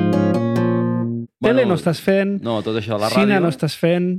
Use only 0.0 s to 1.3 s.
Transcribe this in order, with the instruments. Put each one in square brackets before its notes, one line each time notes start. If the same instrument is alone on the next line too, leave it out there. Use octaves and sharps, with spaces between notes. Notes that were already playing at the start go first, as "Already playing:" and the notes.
Already playing: [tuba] G#2 [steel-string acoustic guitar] F3
[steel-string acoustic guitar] C#4
[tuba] A#2 [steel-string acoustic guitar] C#4
[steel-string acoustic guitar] F3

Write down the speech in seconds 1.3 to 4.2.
Bueno, Tele no estàs fent, No, tot això de la cine ràdio... no estàs fent...